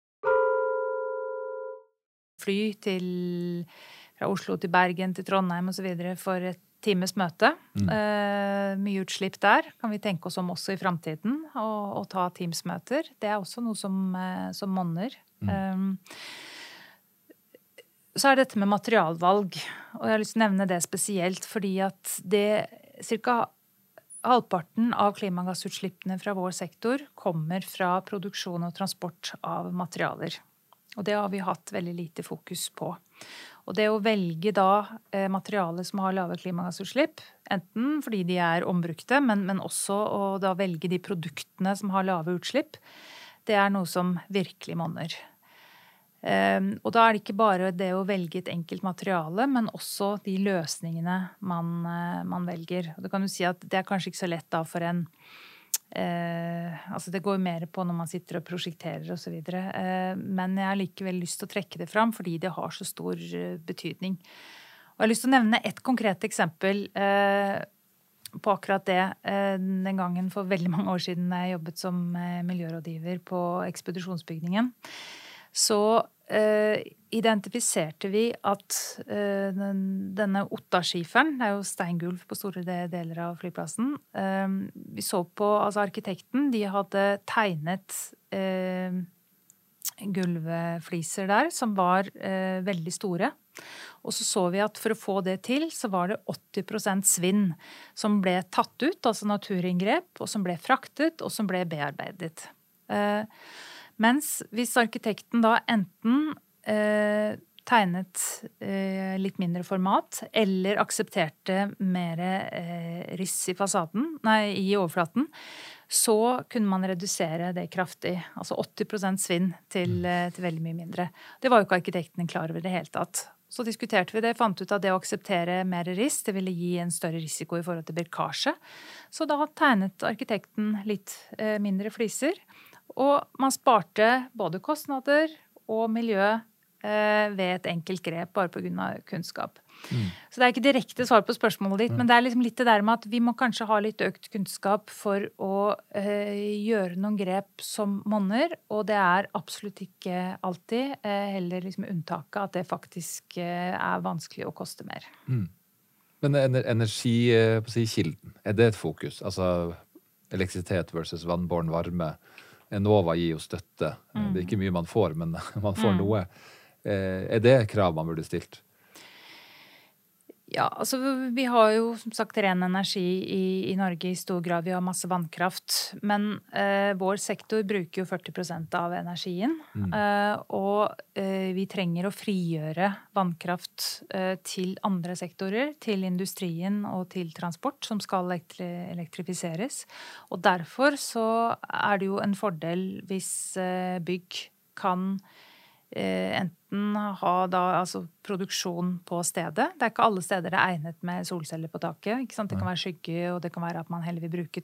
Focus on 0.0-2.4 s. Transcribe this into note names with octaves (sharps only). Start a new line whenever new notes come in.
G#4 A4 C5 A#5 B5 F6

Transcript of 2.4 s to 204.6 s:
fly til fra Oslo til Bergen til Trondheim osv. for et times møte. Mm. Uh, mye utslipp der. Kan vi tenke oss om også i framtiden, å ta Teams-møter. Det er også noe som, uh, som monner. Mm. Um, så er det dette med materialvalg. Og jeg har lyst til å nevne det spesielt fordi at det ca. halvparten av klimagassutslippene fra vår sektor kommer fra produksjon og transport av materialer. Og det har vi hatt veldig lite fokus på. Og det å velge da materiale materialer som har lave klimagassutslipp, enten fordi de er ombrukte, men, men, også å da velge de produktene som har lave utslipp, det er noe som virkelig monner. Um, og da er det ikke bare det å velge et enkelt materiale, men også de løsningene man, uh, man velger. Og du kan jo si at det er kanskje ikke så lett da for en Eh, altså det går mer på når man sitter og prosjekterer osv. Eh, men jeg har likevel lyst til å trekke det fram fordi det har så stor eh, betydning. Og jeg har lyst til å nevne et konkret eksempel eh, på akkurat det. Eh, den gangen for veldig mange år siden jeg jobbet som eh, miljørådgiver på ekspedisjonsbygningen, så Uh, identifiserte vi at uh, den, denne Otta-skiferen, det er jo steingulv på store deler av flyplassen uh, Vi så på altså arkitekten, de hadde tegnet gulvfliser der som var veldig store. Og så så vi at for å få det til, så var det 80% svinn som ble tatt ut, altså naturinngrep, og som ble fraktet, og som ble bearbeidet. Uh, mens hvis arkitekten da enten eh, tegnet eh, litt mindre format, eller aksepterte mer eh, riss i fasaden, nei, i overflaten, så kunne man redusere det kraftig. Altså 80% svinn til, eh, til, veldig mye mindre. Det var jo ikke arkitektene klar over i det hele tatt. Så diskuterte vi det, fant ut at det å akseptere mer riss det ville gi en større risiko i forhold til birkasje. Så da tegnet arkitekten litt eh, mindre fliser. Og man sparte både kostnader og miljø eh, ved et enkelt grep, bare pga. kunnskap. Mm. Så det er ikke direkte svar på spørsmålet ditt, mm. men det er liksom litt det der med at vi må kanskje ha litt økt kunnskap for å eh, gjøre noen grep som monner, og det er absolutt ikke alltid, eh, heller liksom unntaket, at det faktisk eh, er vanskelig å koste mer. Mm. Men energikilden, eh, er det et fokus? Altså elektrisitet versus vannbåren varme? Enova gir jo støtte. Mm. Det er ikke mye man får, men man får mm. noe. Eh, er det krav man burde stilt? Ja, altså vi har jo som sagt ren energi i, i Norge i stor grad. Vi har masse vannkraft. Men eh, vår sektor bruker jo 40% av energien. Mm. Eh, og eh, vi trenger å frigjøre vannkraft eh, til andre sektorer. Til industrien og til transport, som skal elektrifiseres. Og derfor så er det jo en fordel hvis eh, bygg kan Eh, enten ha da altså produksjon på stedet. Det er ikke alle steder det er egnet med solceller på taket. Det kan være skygge, og det kan være at man heller vil bruke